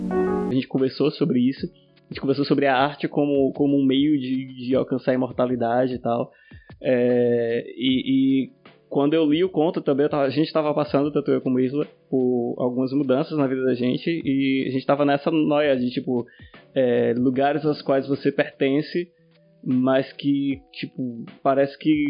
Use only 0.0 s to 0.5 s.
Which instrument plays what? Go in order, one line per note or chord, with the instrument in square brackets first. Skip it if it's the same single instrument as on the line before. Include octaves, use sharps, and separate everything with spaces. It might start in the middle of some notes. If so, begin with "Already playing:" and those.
Already playing: [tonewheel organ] F#3 A#3 D4
[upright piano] F#4
G#4